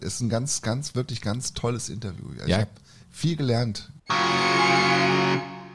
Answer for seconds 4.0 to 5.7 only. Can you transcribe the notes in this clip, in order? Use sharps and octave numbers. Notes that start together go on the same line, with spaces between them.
C#3 F#3 F4 G#5 C#7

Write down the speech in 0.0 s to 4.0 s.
Ist ein ganz, ganz, wirklich ganz tolles Interview. Ich Ja. habe viel gelernt.